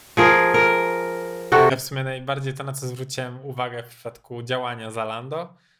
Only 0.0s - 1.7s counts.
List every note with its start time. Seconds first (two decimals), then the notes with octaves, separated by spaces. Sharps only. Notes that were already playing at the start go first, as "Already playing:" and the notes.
0.17 F3 G#4 A#4
0.54 A#4
1.52 C3 F#4 A4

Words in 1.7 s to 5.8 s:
Ja w sumie najbardziej to, na co zwróciłem uwagę w przypadku działania Zalando,